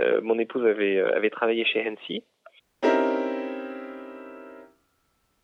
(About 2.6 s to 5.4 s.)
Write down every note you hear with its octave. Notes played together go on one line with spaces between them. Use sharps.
C4 C#4 D#4 E4 G4 A#4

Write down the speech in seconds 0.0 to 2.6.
mon épouse avait, avait travaillé chez Hennessy,